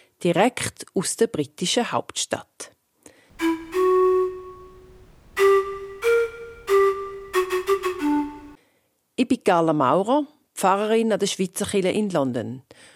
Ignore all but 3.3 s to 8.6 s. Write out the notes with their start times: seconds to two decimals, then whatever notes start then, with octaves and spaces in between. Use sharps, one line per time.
3.40 E4
3.73 F#4
5.38 G4
6.03 A#4
6.68 G4
7.34 F#4
7.50 F#4
7.67 G4
7.83 F#4
8.00 D4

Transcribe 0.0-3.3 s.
direkt aus der britischen Hauptstadt.